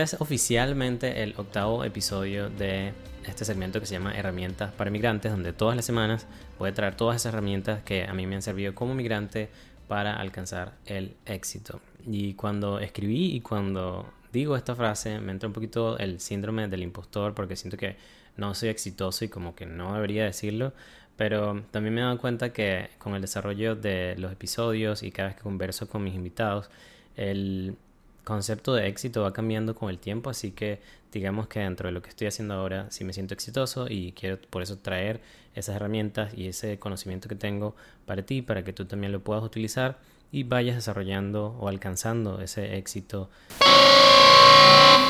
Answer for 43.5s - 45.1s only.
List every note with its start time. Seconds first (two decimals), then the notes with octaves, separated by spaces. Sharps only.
43.61 C4 C#5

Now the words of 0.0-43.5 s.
es oficialmente el octavo episodio de este segmento que se llama Herramientas para Migrantes, donde todas las semanas voy a traer todas esas herramientas que a mí me han servido como migrante para alcanzar el éxito. Y cuando escribí y cuando digo esta frase, me entra un poquito el síndrome del impostor porque siento que no soy exitoso y como que no debería decirlo, pero también me he dado cuenta que con el desarrollo de los episodios y cada vez que converso con mis invitados, el concepto de éxito va cambiando con el tiempo, así que digamos que dentro de lo que estoy haciendo ahora sí me siento exitoso y quiero por eso traer esas herramientas y ese conocimiento que tengo para ti, para que tú también lo puedas utilizar y vayas desarrollando o alcanzando ese éxito